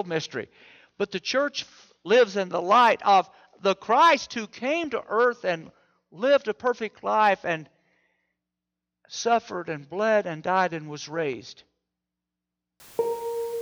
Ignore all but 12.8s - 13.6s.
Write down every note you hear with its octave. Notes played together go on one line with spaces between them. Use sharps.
A#4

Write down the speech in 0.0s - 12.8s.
mystery. But the church lives in the light of the Christ who came to earth and lived a perfect life and suffered and bled and died and was raised